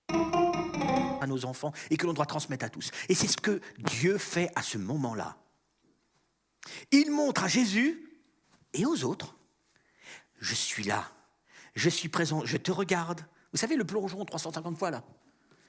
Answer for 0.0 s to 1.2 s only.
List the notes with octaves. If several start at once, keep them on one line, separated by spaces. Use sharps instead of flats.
D#4
E4
F4
D#4
D4
C#4
C4
C#4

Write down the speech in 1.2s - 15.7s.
à nos enfants et que l'on doit transmettre à tous. Et c'est ce que Dieu fait à ce moment-là. Il montre à Jésus et aux autres, je suis là, je suis présent, je te regarde. Vous savez, le plongeon 350 fois là,